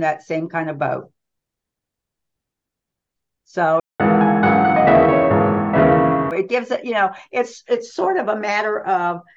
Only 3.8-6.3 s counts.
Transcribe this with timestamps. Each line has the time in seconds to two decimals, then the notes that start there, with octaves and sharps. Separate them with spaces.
4.00 G#1 G#2 E3 F#5
4.21 G#5
4.43 G#1 F#2 E3 F#5
4.65 F#5
4.76 D#5
4.87 D#2 C#3 E3 E5
5.08 C#5
5.30 G#1 G#2 E3
5.73 D#2 C#3 E3 E5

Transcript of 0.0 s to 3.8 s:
that same kind of boat. So